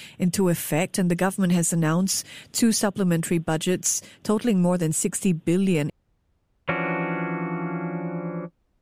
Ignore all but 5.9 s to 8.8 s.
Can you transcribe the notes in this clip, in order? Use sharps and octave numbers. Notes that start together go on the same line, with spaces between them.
E3 F3 C#4 D4 F#4